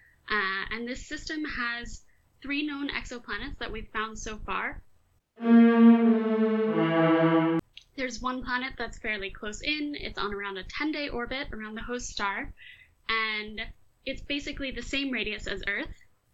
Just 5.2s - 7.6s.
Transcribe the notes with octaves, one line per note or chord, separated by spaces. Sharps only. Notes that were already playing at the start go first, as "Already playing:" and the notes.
A#3
A3
E3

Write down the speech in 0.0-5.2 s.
Uh, and this system has three known exoplanets that we've found so far.